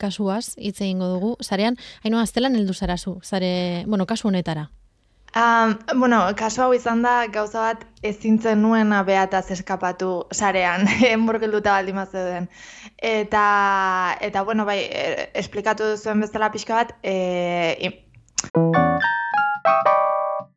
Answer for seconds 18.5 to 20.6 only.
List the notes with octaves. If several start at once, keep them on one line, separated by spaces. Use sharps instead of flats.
E3 B4
E2 C#4 D5 F#5 C#6 A6
A#5 G6 A6
G#5 F6
E5 G5 C#6 D#6 E6
D5 D#5 G5 B5 C#6 D6